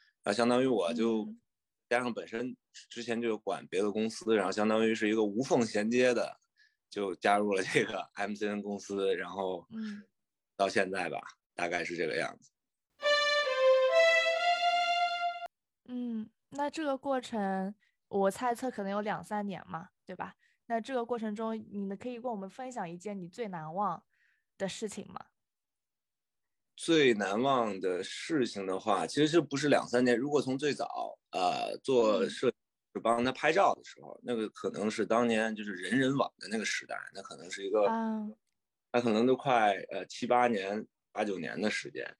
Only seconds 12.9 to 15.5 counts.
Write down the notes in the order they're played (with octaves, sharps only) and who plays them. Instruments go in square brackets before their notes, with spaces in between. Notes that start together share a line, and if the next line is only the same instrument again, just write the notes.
[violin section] D5
C5
E5
F5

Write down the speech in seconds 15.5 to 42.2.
嗯，那这个过程我猜测可能有两三年嘛。对吧？那这个过程中，你们可以跟我们分享一件你最难忘的事情吗？最难忘的事情的话，其实不是两三年。如果从最早呃做摄，就帮他拍照的时候，那个可能是当年就是人人网的那个时代，那可能是一个，那可能都快呃七八年、八九年的时间。